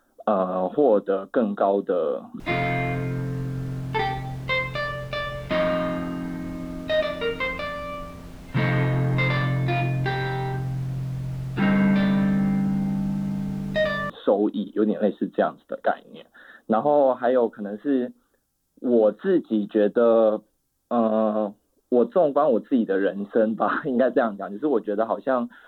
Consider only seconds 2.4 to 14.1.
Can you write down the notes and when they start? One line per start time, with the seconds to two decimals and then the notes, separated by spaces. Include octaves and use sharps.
2.47 C3 F3 A3 D#4 F4
3.95 A4
3.99 G4
4.49 C5
4.75 D5
5.13 D5
5.51 F3 C4 D#4 D#5
6.90 D#5
7.02 D5
7.21 A#4
7.40 C5
7.59 D5
8.54 C3 F3 A3 D#4
9.18 C5
9.30 D5
9.68 F4
10.06 G4
11.57 D3 G3 C4 D#4 F4
11.96 D5
13.76 D#5
13.85 D5